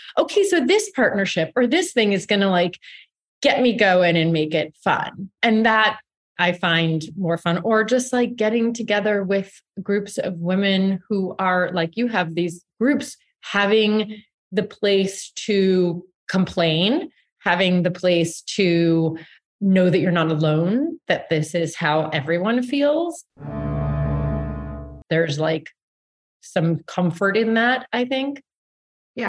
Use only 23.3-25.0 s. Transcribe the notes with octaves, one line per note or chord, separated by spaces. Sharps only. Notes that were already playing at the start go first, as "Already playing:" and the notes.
C#2 A#2 D3 G#3 A3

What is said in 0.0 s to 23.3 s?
okay, so this partnership or this thing is going to like get me going and make it fun. And that I find more fun, or just like getting together with groups of women who are like you have these groups having the place to complain, having the place to know that you're not alone, that this is how everyone feels.